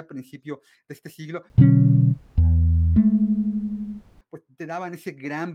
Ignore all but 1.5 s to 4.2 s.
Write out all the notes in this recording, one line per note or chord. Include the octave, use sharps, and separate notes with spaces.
B2 D3 F#3 C#4
E2
G#3 A3